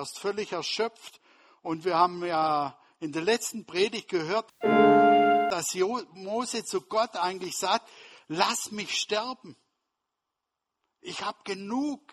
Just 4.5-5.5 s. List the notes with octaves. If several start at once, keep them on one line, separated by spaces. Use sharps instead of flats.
D3 G#3 A3 F5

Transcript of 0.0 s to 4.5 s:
ist völlig erschöpft und wir haben ja in der letzten Predigt gehört,